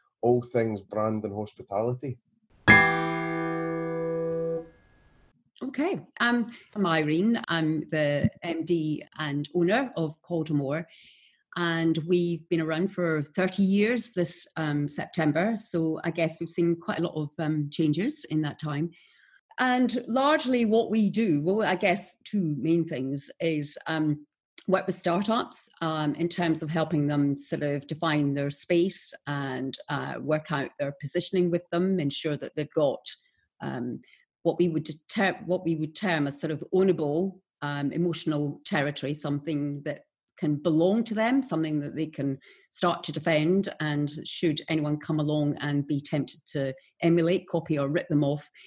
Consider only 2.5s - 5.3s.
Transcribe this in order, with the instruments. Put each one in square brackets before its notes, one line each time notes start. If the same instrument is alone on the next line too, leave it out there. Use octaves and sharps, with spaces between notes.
[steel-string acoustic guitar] E3 B3 G4 [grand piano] G#6 C7